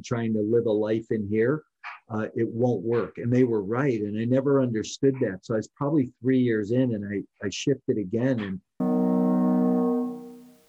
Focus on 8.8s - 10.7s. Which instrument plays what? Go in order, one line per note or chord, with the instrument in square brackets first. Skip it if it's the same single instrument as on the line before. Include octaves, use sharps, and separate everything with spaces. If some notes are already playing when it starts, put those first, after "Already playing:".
Already playing: [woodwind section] D#3 F#3 B3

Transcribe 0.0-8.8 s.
trying to live a life in here. Uh, it won't work, and they were right. And I never understood that. So I was probably three years in, and I I shifted again and